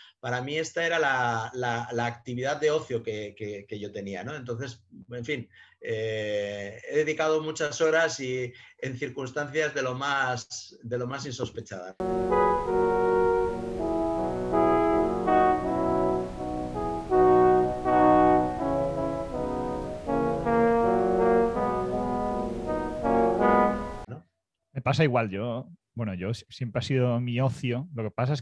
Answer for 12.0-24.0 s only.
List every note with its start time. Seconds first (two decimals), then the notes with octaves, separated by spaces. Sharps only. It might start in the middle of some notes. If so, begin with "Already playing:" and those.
Already playing: A#2 F#3
12.30 G#4 B4
12.67 A#2 F#3 F#4 A#4
13.41 A#2 F#3
13.78 E4 G#4
14.15 B2 F#3
14.51 E4 G#4
14.89 A#2 F#3
15.26 D#4 F#4
15.62 B2 F#3 C#4 E4
16.37 B2 F#3 D#4 F#4
16.74 E4 G#4
17.10 B2 F#3 D#4 F#4
17.85 B2 F#3 D#4 F#4
18.58 C#3 E3 C#4 E4
18.95 C#4 E4
19.33 C#3 F#3 B3 D#4
20.06 C#3 E3 A#3 C#4
20.44 A#3
20.81 A#2 F#3
21.18 A#3
21.54 B2 F#3 G#3 B3
21.91 G#3 B3
22.29 A#2 F#3
22.66 B3 D#4
23.02 A#2 F#3 A#3 C#4
23.39 G#3 B3